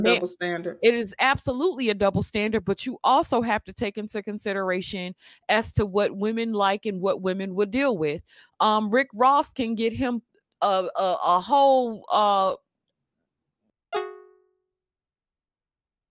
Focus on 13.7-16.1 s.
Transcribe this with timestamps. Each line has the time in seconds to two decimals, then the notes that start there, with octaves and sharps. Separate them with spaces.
13.93 F#4 G#4 F5